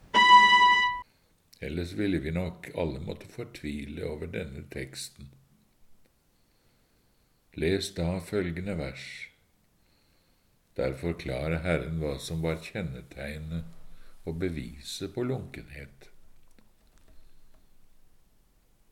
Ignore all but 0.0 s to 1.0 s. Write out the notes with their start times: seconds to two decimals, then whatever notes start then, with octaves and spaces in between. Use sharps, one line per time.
0.14 B5